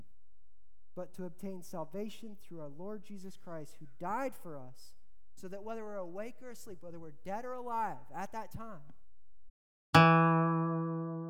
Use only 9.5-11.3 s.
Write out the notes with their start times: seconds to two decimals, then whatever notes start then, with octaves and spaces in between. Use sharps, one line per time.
9.94 E3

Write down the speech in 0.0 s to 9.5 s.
but to obtain salvation through our Lord Jesus Christ, who died for us, so that whether we're awake or asleep, whether we're dead or alive at that time,